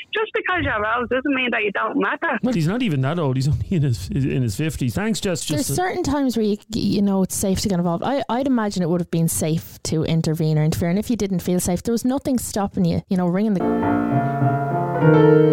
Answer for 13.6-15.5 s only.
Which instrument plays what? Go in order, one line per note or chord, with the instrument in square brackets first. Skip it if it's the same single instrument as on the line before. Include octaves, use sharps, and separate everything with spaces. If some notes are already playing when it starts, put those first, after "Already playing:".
Already playing: [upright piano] A#1 F3 A4
A#1
C#3
C#3
F3
B4
D#3 A#4
A4
A#4